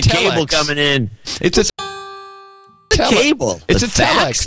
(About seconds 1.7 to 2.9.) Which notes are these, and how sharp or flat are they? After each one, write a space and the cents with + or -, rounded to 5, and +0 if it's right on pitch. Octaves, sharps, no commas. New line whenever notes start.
G4 +0 G#5 +0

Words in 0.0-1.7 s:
cable telex. coming in. It's What's